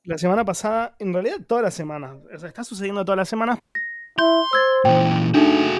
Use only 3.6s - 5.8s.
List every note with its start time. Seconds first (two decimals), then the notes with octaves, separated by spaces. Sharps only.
3.75 A#6
4.19 E4 C6 G6
4.53 C5 E6 G#6 A6
4.85 A#2 E3 G5
5.34 A3 D4 D#4 F#4 G#4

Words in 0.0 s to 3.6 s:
La semana pasada, en realidad todas las semanas, o sea, está sucediendo todas las semanas,